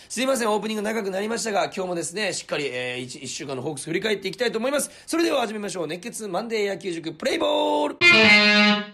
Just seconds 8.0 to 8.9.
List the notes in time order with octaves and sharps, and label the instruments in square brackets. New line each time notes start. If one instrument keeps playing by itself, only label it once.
[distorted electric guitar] F4
A3
G#3